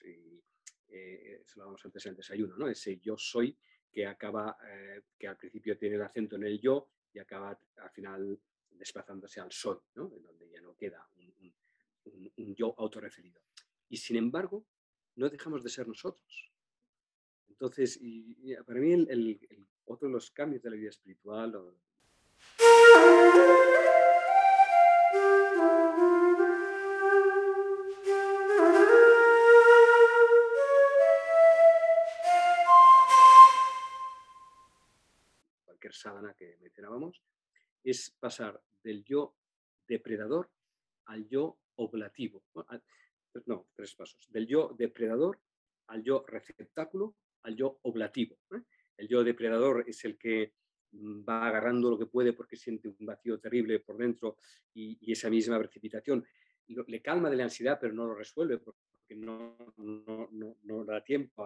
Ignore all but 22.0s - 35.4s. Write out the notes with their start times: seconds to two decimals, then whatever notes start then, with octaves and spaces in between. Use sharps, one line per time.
22.61 A#4
22.95 E4
23.02 F4
23.36 C#5
23.44 C5
23.75 E5
23.87 F5
24.28 G5
24.70 F5
25.12 G4
25.54 F4
25.59 E4
25.96 F4
26.37 G4
28.05 G4
28.48 G#4
28.59 E4
28.66 F4
28.73 G4
28.82 G#4
28.89 A#4
30.56 C#5
30.99 E5
32.24 F5
32.66 C6
33.08 C6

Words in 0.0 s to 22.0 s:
Y, eh, eso lo hablamos antes en el desayuno, ¿no? ese yo soy que acaba, eh, que al principio tiene el acento en el yo y acaba al final desplazándose al soy, ¿no? en donde ya no queda un, yo autorreferido. Y sin embargo, no dejamos de ser nosotros. Entonces, y, para mí el, otro de los cambios de la vida espiritual o